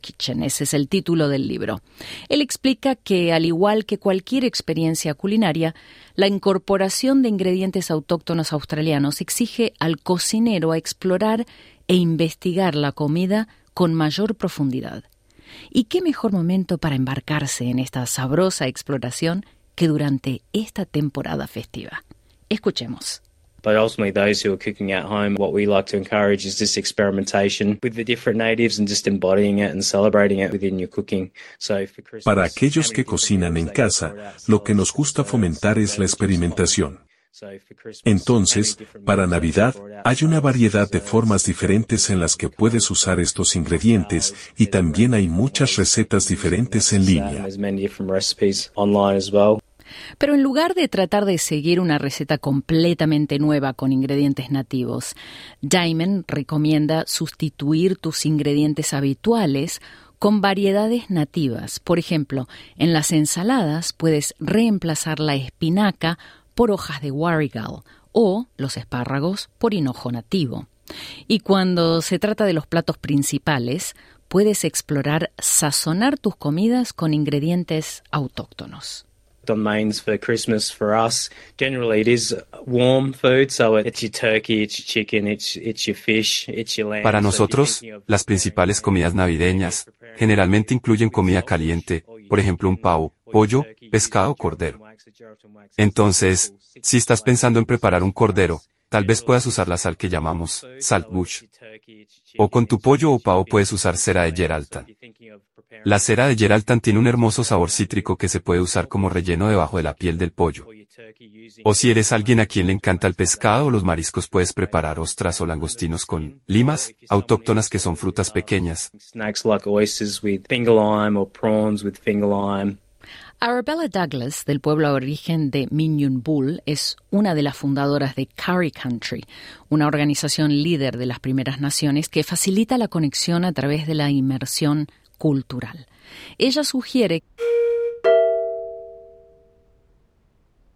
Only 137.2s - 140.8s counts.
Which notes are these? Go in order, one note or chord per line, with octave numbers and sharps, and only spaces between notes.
A#4
G4 A#4 E5